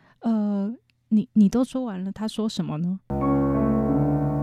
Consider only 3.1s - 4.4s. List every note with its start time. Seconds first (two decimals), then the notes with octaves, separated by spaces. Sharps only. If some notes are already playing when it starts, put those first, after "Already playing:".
Already playing: C#2
3.21 C#4 C#6
3.55 A3
3.89 D3